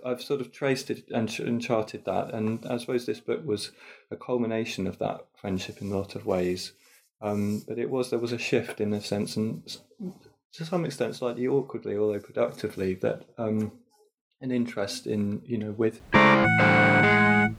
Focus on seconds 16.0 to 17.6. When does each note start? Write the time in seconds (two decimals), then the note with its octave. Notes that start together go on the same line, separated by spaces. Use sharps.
16.14 C#3 G#3 A3 E4 C5 D5 A#5 D6
16.44 A2 E3 F#5
16.60 D3 G3 C5
17.03 G#3 G#4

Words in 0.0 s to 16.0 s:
I've sort of traced it and, and charted that, and I suppose this book was a culmination of that friendship in a lot of ways. Um, but it was there was a shift in a sense, and to some extent, slightly awkwardly, although productively, that. Um, an interest in you know with